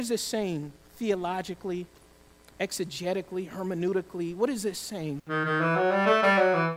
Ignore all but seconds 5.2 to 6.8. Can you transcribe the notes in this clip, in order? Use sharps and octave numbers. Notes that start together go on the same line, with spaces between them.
D#3
D#3
E3
F#3
G3
A3
G3
F#3
E3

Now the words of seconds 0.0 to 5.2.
is this saying theologically, exegetically, hermeneutically? What is this saying?